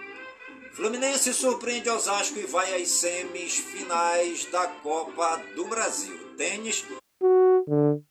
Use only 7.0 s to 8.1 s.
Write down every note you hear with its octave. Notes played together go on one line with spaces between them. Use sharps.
F#4
D3